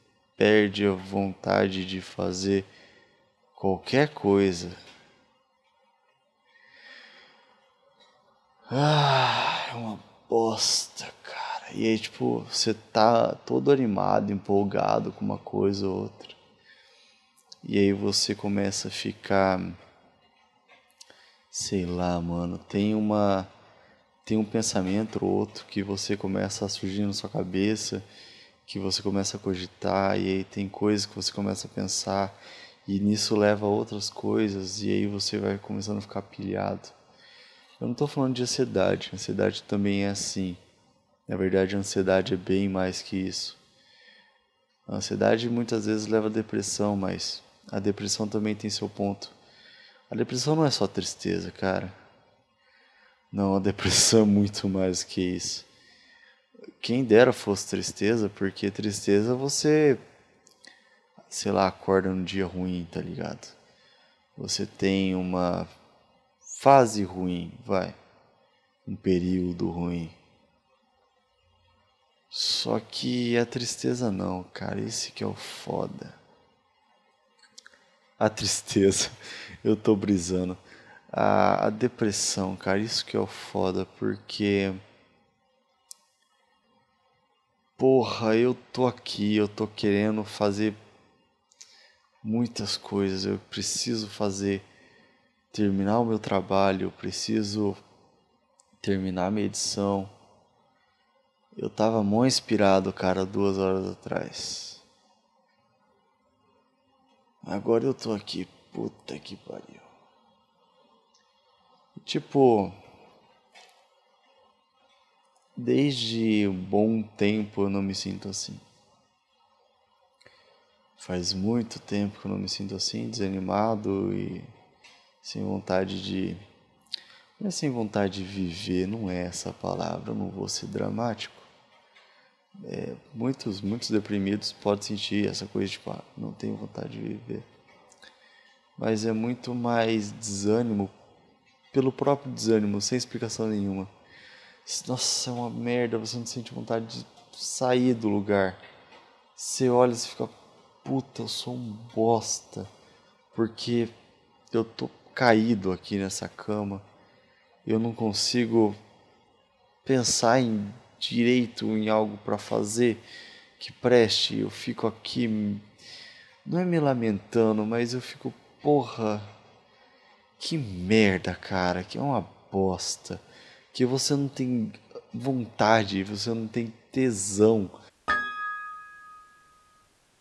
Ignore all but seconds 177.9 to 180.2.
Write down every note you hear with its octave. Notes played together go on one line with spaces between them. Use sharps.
D#6 G#6